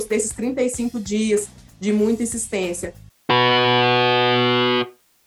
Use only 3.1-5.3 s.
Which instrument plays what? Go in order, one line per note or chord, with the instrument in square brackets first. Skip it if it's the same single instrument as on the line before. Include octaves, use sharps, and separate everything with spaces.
[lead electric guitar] F#4 B4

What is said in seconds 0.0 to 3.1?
desses 35 dias de muita insistência.